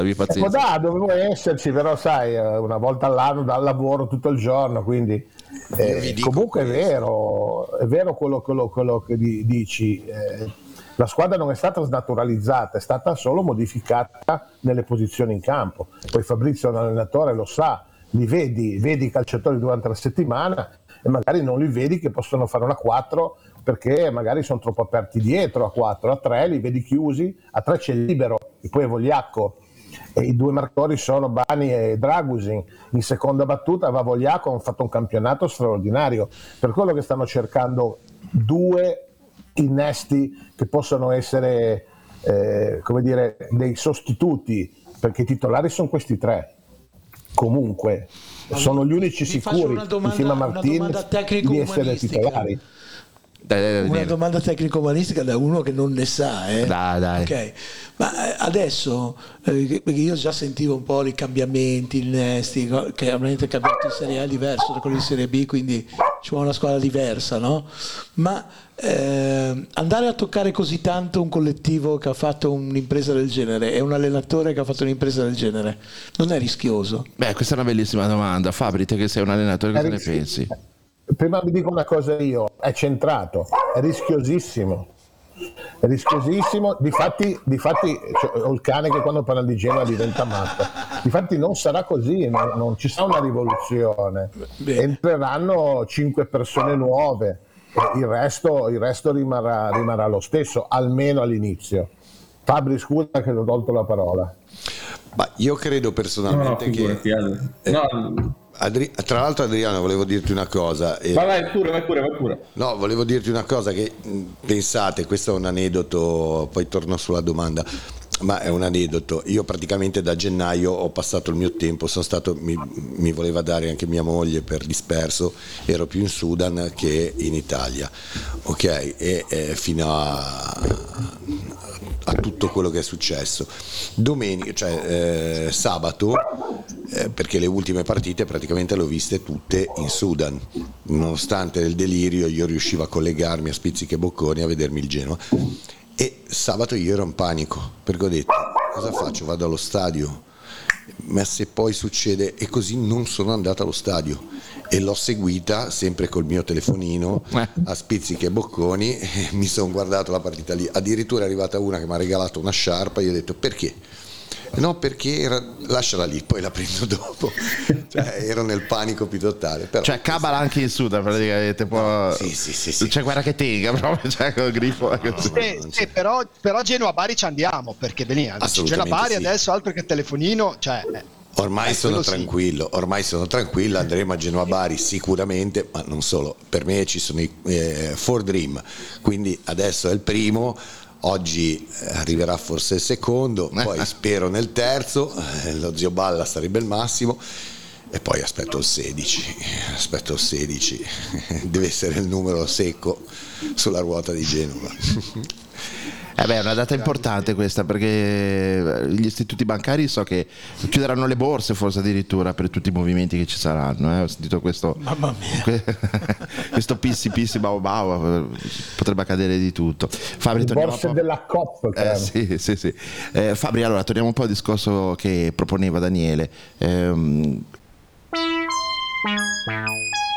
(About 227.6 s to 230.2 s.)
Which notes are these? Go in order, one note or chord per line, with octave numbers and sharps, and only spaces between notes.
E4
C6
G#3
G#6
A2
D#7
G#5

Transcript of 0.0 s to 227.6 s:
abbi Eh, ma pazienza. da, dovevo esserci, però sai, eh, una volta all'anno dal lavoro tutto il giorno, quindi eh, comunque è questo. vero, è vero quello, quello- quello che di- dici. eh, la squadra non è stata snaturalizzata, è stata solo modificata nelle posizioni in campo. Poi Fabrizio, un allenatore, lo sa, li vedi, vedi i calciatori durante la settimana e magari non li vedi che possono fare una 4 perché magari sono troppo aperti dietro a 4, a 3 li vedi chiusi, a 3 c'è libero e poi è Vogliacco e i due marcatori sono Bani e Dragusin. In seconda battuta Vavogliaco hanno fatto un campionato straordinario. Per quello che stanno cercando due innesti che possono essere eh, come dire, dei sostituti, perché i titolari sono questi tre. Comunque, sono gli unici sicuri domanda- insieme a tecnico-umanistica. di essere titolari. Dai, dai, dai, Una Daniele. domanda tecnico-umanistica da uno che non ne sa, eh? Dai, dai. Ok, ma eh, adesso, eh, perché io già sentivo un po' i cambiamenti, il Nesti, che ovviamente il campionato in Serie A è diverso da quello di Serie B, quindi ci vuole una squadra diversa, no? Ma eh, andare a toccare così tanto un collettivo che ha fatto un'impresa del genere e un allenatore che ha fatto un'impresa del genere, non è rischioso? Beh, questa è una bellissima domanda. Fabri, te che sei un allenatore, cosa ne pensi? Prima vi dico una cosa io, è centrato, è rischiosissimo. È rischiosissimo, difatti, difatti cioè, ho il cane che quando parla di Genova diventa matto. Difatti non sarà così, non, non ci sarà una rivoluzione. Bene. Entreranno cinque persone nuove, e il resto, il resto rimarrà, rimarrà lo stesso, almeno all'inizio. Fabri, scusa che ti ho tolto la parola. Ma io credo No, no, personalmente che... Ale. No, Adri- Tra l'altro Adriano volevo dirti una cosa. eh, vai, vai pure, vai pure, vai pure. No, volevo dirti una cosa che pensate, questo è un aneddoto, poi torno sulla domanda, ma è un aneddoto. Io praticamente da gennaio ho passato il mio tempo, stato, mi, mi voleva dare anche mia moglie per disperso, ero più in Sudan che in Italia, ok? E eh, fino a, a tutto quello che è successo. Domenica, cioè eh, sabato, eh, perché le ultime partite praticamente le ho viste tutte in Sudan, nonostante il delirio io riuscivo a collegarmi a spizzichi e bocconi a vedermi il Genoa. E sabato io ero in panico, perché ho detto cosa faccio? Vado allo stadio? Ma se poi succede e così non sono andato allo stadio e l'ho seguita sempre col mio telefonino Eh. a spizzichi e bocconi e mi sono guardato la partita lì. Addirittura è arrivata una che mi ha regalato una sciarpa e io ho detto perché? No, perché era... lasciala lì, poi la prendo dopo. Cioè, ero nel panico più totale. Però, Cioè, cabala anche in Sudan, praticamente. Può... Sì, sì, sì, sì. C'è guerra che tenga, proprio, cioè, col grifo. così. Sì, non sì, c'è. però, però a Genova Bari ci andiamo perché veniamo. Assolutamente Genova Bari sì. adesso altro che telefonino, cioè eh, Ormai Eh, sono quello sì. tranquillo, ormai sono tranquillo, andremo a Genoa Bari sicuramente, ma non solo, per me ci sono i eh, Four Dream, quindi adesso è il primo, oggi eh, arriverà forse il secondo, poi spero nel terzo, eh, lo zio Balla sarebbe il massimo e poi aspetto il 16, aspetto il 16, deve essere il numero secco sulla ruota di Genova. Eh beh, è una data importante questa perché gli istituti bancari so che chiuderanno le borse forse addirittura per tutti i movimenti che ci saranno. eh. Ho sentito questo, Mamma mia. que- questo pissi pissi bau bau, potrebbe accadere di tutto. Fabri, Le torniamo borse della COP, Eh, sì, sì, sì. Eh, Fabri, allora torniamo un po' al discorso che proponeva Daniele. Ehm,